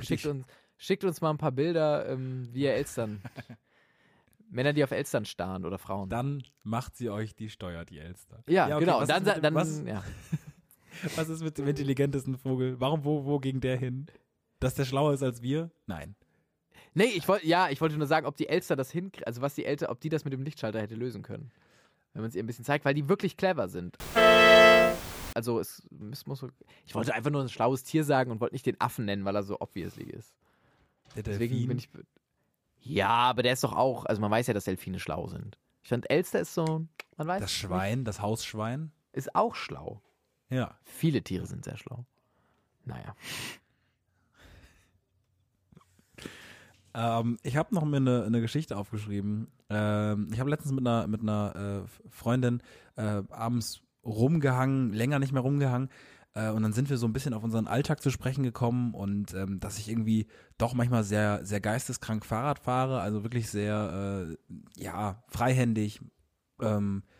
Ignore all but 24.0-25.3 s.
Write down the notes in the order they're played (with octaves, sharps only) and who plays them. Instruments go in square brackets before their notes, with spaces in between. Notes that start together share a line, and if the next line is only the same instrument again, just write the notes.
[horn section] F3 A#3 A4 E5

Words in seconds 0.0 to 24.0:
schickt uns, schickt uns mal ein paar Bilder, ähm, wie ihr Elstern. Männer, die auf Elstern starren oder Frauen. Dann macht sie euch die Steuer, die Elster. Ja, okay, genau. Was dann, ist mit dem, dann, was, ja. was ist mit dem intelligentesten Vogel? Warum, wo, wo ging der hin? Dass der schlauer ist als wir? Nein. Nee, ich wollte, ja, ich wollte nur sagen, ob die Elster das hinkriegen, also was die Elster, ob die das mit dem Lichtschalter hätte lösen können. Wenn man es ihr ein bisschen zeigt, weil die wirklich clever sind.